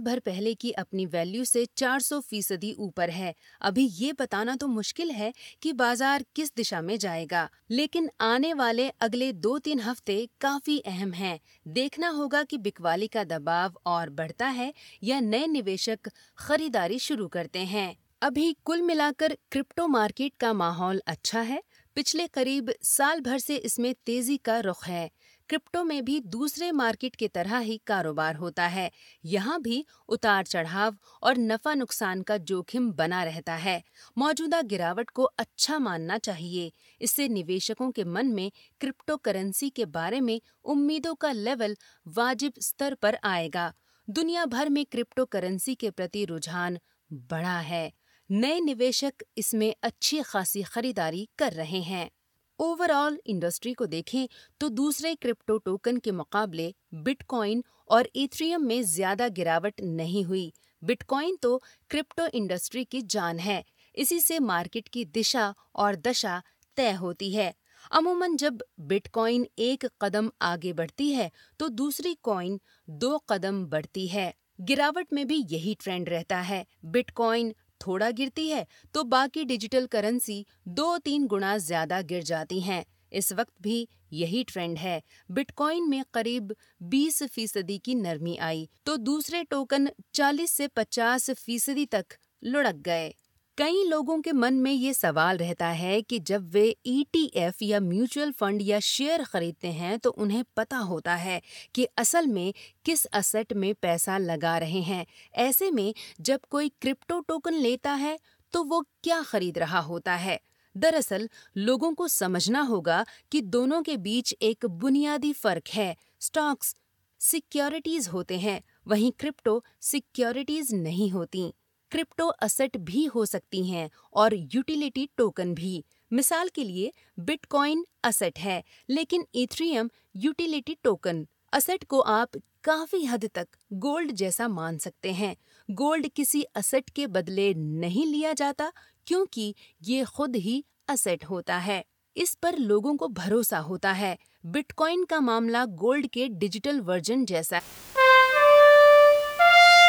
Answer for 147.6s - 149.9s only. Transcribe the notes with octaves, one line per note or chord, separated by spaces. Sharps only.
C5
D5
F5